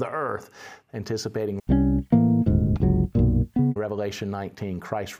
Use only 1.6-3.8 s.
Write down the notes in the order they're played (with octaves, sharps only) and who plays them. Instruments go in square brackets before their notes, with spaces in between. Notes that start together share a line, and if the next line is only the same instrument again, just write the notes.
[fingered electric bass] C2 G3 A3 C#4
A2 E3 A#3
D#1 D2 G#2
G1 C#2 F#3
B1 F#2 A#2
C#3 B3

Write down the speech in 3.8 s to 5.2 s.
Revelation 19, Christ